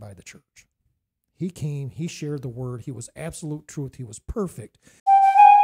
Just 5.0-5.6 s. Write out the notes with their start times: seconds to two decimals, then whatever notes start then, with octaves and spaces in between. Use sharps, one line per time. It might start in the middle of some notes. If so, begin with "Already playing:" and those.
5.07 G5
5.22 G5
5.37 G#5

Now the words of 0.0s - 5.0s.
by the church. He came, he shared the word, he was absolute truth, he was perfect.